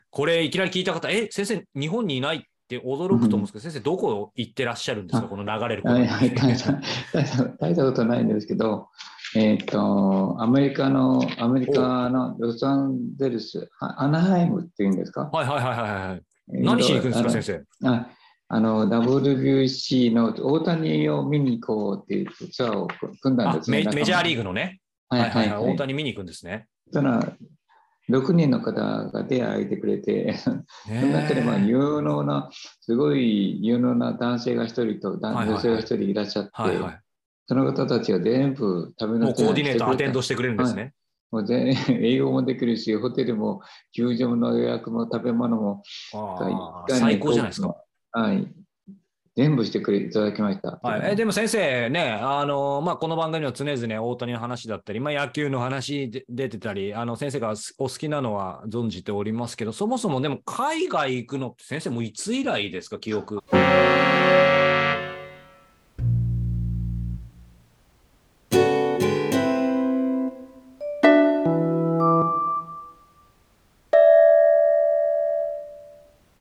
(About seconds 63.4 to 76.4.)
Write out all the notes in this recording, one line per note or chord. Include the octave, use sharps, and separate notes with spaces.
F#2 D3 A#3 C4 C#5
A#1 F3
C#3 B3 F#4 G4 A4 D5
D3 G#3 B3 G5
C4 E4 B4 C5
D5
D4 F#4 E5
E3
D6
D5 E5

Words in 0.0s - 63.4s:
これいきなり聞いた方え先生日本にいないって驚くと思うんですけど、先生どこ行ってらっしゃるんですか？あこの流れる頃はいはい。大した、ことないんですけど、えっ、と、アメリカの、アメリカのロサンゼルス、あアナハイムっていうんですか？はいはいはいはいはい何しに行くんですか先生？生。あ あの、WBC の大谷を見に行こうっていうツアーを 組んだんあですね。メメジャーリーグ。グのねはいはいはいはい。大谷見に行くんですね。たら、6人の方が手を挙げてくれて、その 中でも有能な、すごい有能な男性が一人と女性が一人いらっしゃって、はいはその方たちが全部食べい。のコーディネート、アテンドししてくれるんですね。もう全英語もできるし、ホテルも、球場の予約も食べ物も、最高じゃないですか。。はい。全部してくれいただきました。はい、えでも先生ね、あのまあ、この番組には常々大谷の話だったり、まあ、野球の話で出てたり、あの先生がお好きなのは存じておりますけど、そもそもでも海外行くのって先生もういつ以来ですか、記憶。